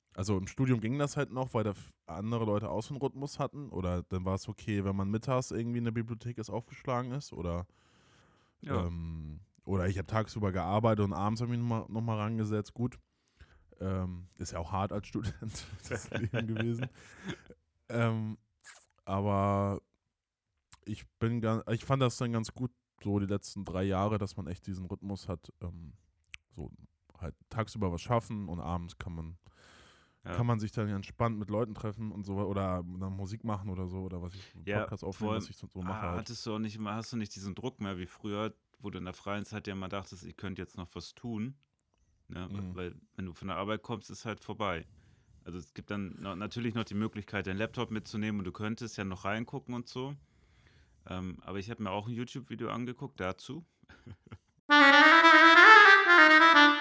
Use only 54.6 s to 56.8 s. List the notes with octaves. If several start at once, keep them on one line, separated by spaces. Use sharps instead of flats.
D4
C#4
D4
D#4
E4
E4
D#4
E4
F4
A4
G#4
G4
F4
D#4
D#4
E4
D4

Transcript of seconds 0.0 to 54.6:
Also im Studium ging das halt noch, weil da andere Leute auch so einen Rhythmus hatten. Oder dann war es okay, wenn man mittags irgendwie in der Bibliothek ist aufgeschlagen ist. Oder, Ja. ähm, oder ich habe tagsüber gearbeitet und abends habe ich mich nochmal noch mal rangesetzt. Gut. Ähm, ist ja auch hart als Student das Leben gewesen. Ähm, aber ich bin ganz, ich fand das dann ganz gut, so die letzten drei Jahre, dass man echt diesen Rhythmus hat, ähm, so halt tagsüber was schaffen und abends kann man, Ja. kann man sich dann entspannt mit Leuten treffen und so oder dann Musik machen oder so oder was ich Ja, Podcast aufnehmen, was ich so, mache. Ah, Halt. hattest du auch nicht hast du nicht diesen Druck mehr wie früher, wo du in der freien Zeit ja mal dachtest, ich könnte jetzt noch was tun. Ne? Mhm. Weil, wenn du von der Arbeit kommst, ist halt vorbei. Also es gibt dann natürlich noch die Möglichkeit, deinen Laptop mitzunehmen und du könntest ja noch reingucken und so. Ähm, aber ich habe mir auch ein YouTube-Video angeguckt dazu.